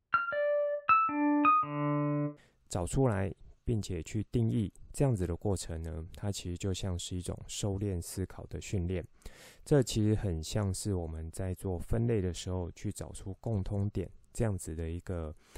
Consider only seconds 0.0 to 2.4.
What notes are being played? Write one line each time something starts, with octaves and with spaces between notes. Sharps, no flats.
F6
D5
E6
D4
D#6
D3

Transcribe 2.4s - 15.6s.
找出来并且去定义这样子的过程呢，它其实就像是一种收敛思考的训练。这其实很像是我们在做分类的时候去找出共通点这样子的一个